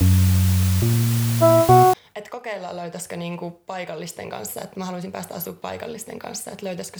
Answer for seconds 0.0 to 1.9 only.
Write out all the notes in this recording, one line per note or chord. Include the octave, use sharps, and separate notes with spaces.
F#2
A#2
E4
B2 F#4